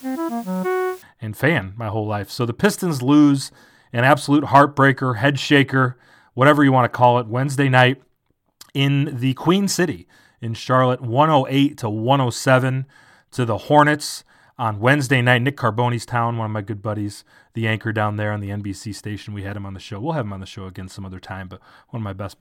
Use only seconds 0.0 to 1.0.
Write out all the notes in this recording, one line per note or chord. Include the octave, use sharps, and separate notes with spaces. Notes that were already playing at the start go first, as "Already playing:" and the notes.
C4
E4
A#3
F#3
F#4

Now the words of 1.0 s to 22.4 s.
and fan my whole life. So the Pistons lose an absolute heartbreaker, head shaker, whatever you want to call it, Wednesday night in the Queen City in Charlotte, 108 to 107 to the Hornets on Wednesday night. Nick Carboni's town, one of my good buddies, the anchor down there on the NBC station. We had him on the show. We'll have him on the show again some other time, but one of my best